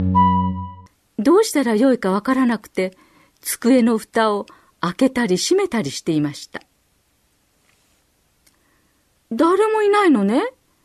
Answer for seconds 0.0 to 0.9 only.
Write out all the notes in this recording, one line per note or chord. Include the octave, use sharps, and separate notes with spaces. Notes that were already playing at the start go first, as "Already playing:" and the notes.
Already playing: F#2
B5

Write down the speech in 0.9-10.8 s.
どうしたらよいかわからなくて机の蓋を開けたり閉めたりしていました。誰もいないのね